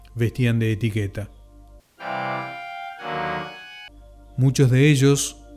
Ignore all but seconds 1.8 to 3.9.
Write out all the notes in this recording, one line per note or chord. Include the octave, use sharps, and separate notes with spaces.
C3 E3 G3 F5 G5
D#2 D3 F#3 A#3 F#5 G#5